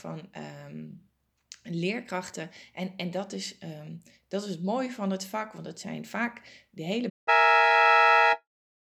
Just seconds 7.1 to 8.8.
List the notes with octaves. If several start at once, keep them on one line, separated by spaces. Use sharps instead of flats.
A#4 E5 G#5 E6